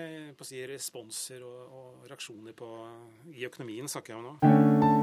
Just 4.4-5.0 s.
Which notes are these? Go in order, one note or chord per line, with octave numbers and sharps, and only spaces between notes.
D3 A3 C#4 G5
A5